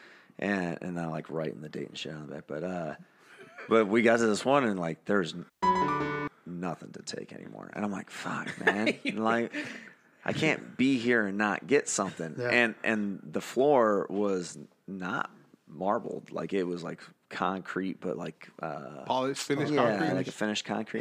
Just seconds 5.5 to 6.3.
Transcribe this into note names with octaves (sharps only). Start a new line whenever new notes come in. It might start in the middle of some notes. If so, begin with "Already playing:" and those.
F#3 B5
B5
D3
D6
D3